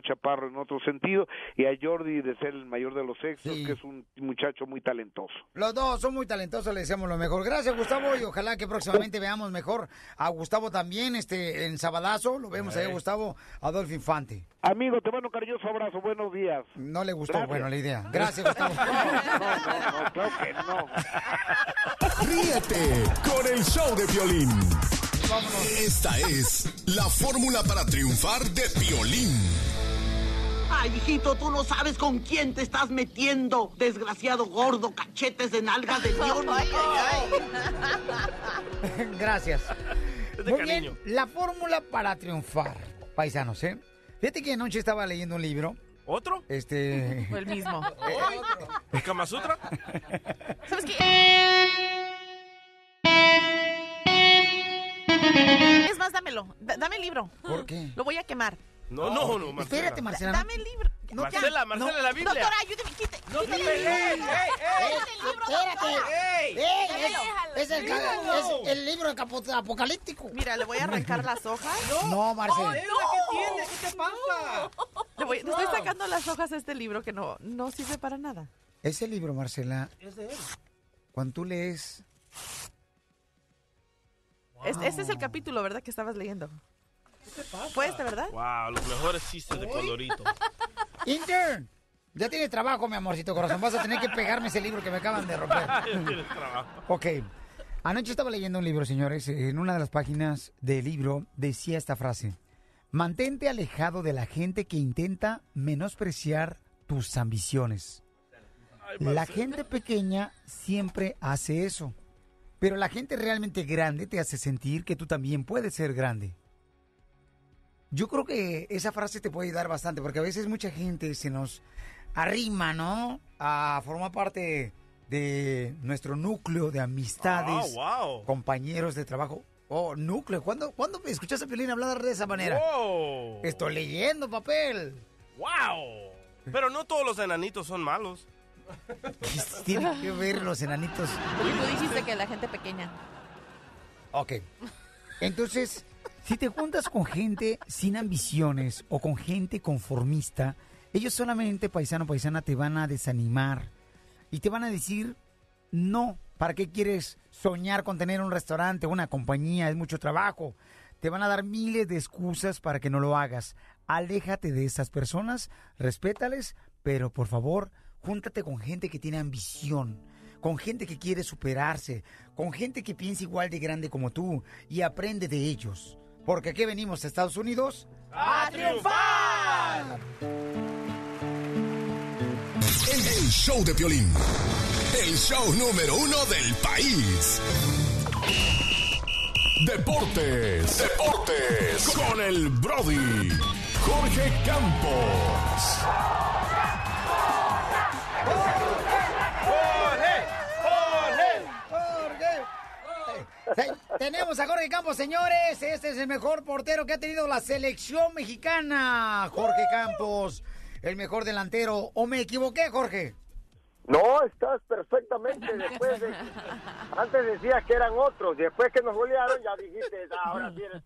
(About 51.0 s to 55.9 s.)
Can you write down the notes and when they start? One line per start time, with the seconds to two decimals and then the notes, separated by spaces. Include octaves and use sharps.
51.01 F#4
53.05 E4
54.07 F#4
55.09 E4
55.23 D#4
55.36 C#4
55.47 C#4
55.61 D#4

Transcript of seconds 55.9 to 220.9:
Es más, dámelo. D- dame el libro. ¿Por qué? Lo voy a quemar. No, no, no, Marcela. Espérate, Marcela. Dame el libro. No, Marcela, ya, Marcela, no. la Biblia. Doctora, ayúdeme, quite, No, quite el libro. ey, ey, ey. Quite el libro, Espérate. Es, es el, es libro apocalíptico. Mira, le voy a arrancar las hojas. No, Marcela. ¡Ay, ¿Qué tiene? ¿Qué te pasa? Le, voy- le estoy sacando las hojas de este libro que no, no sirve para nada. Ese libro, Marcela, Es de él. cuando tú lees... Este, este es el capítulo, ¿verdad? Que estabas leyendo. ¿Fue este, verdad? Wow, los mejores chistes de Condorito. Intern, ya tienes trabajo, mi amorcito corazón. Vas a tener que pegarme ese libro que me acaban de romper. Ya tienes trabajo. Ok. Anoche estaba leyendo un libro, señores. En una de las páginas del libro decía esta frase. Mantente alejado de la gente que intenta menospreciar tus ambiciones. La gente pequeña siempre hace eso. Pero la gente realmente grande te hace sentir que tú también puedes ser grande. Yo creo que esa frase te puede ayudar bastante, porque a veces mucha gente se nos arrima, ¿no? A formar parte de nuestro núcleo de amistades, Ah, wow. compañeros de trabajo. Oh, núcleo. ¿Cuándo, ¿cuándo escuchaste a Piolín hablar de esa manera? Wow. Estoy leyendo papel. Wow. Pero no todos los enanitos son malos. Tienen que ver los enanitos. Y tú dijiste que la gente pequeña. Ok. Entonces, si te juntas con gente sin ambiciones o con gente conformista, ellos solamente, paisano, paisana, te van a desanimar y te van a decir, no, ¿para qué quieres soñar con tener un restaurante, una compañía? Es mucho trabajo. Te van a dar miles de excusas para que no lo hagas. Aléjate de esas personas, respétales, pero por favor, júntate con gente que tiene ambición, con gente que quiere superarse, con gente que piensa igual de grande como tú y aprende de ellos. Porque aquí venimos a Estados Unidos ¡A triunfar! El show de Piolín. El show número uno del país. Deportes. Deportes. Con el Brody. Jorge Campos. Tenemos a Jorge Campos, señores. Este es el mejor portero que ha tenido la selección mexicana. Jorge Campos, el mejor delantero. ¿O me equivoqué, Jorge? No, estás perfectamente después de... Antes decías que eran otros, después que nos golearon ya dijiste, "Ah, ahora sí eres